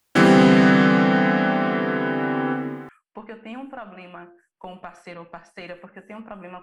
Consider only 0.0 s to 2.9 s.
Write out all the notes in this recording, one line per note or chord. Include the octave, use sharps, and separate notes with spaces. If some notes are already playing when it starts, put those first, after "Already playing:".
D3 E3 G3 B3 C4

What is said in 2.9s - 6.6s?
porque eu tenho um problema com um parceiro ou parceira, porque eu tenho um problema